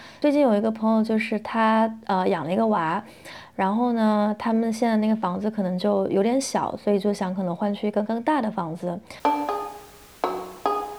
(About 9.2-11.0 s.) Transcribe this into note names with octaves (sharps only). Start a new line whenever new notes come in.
D4
G#4
F#3
G#4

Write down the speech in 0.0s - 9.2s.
最近有一个朋友，就是他呃养了一个娃。然后呢，他们现在那个房子可能就有点小，所以就想可能换去一个更大的房子。